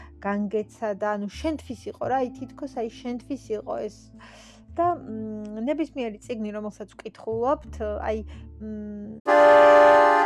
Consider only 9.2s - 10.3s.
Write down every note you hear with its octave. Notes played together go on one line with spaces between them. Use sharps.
D4 F4 G4 G#4 D5